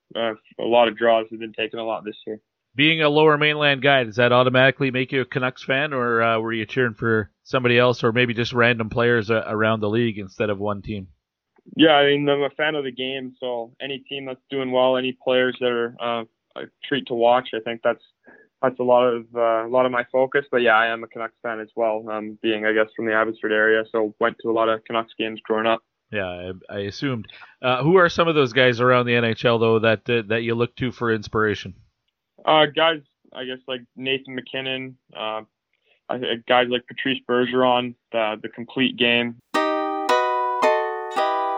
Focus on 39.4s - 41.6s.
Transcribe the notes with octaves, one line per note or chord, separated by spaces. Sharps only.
D#4 G4 D#5
F#4 B4 D#5 B5
F#4 A4 D#5 C6
E4 G4 B4 D#5